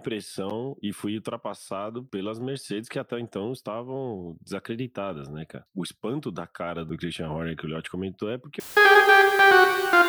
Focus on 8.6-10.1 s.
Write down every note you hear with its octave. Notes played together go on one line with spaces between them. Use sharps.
G#4
G4
G#4
G4
G4
F#4
F4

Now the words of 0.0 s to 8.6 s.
pressão e fui ultrapassado pelas Mercedes que até então estavam desacreditadas, né, cara? O espanto da cara do Christian Horner que o Liotti comentou é porque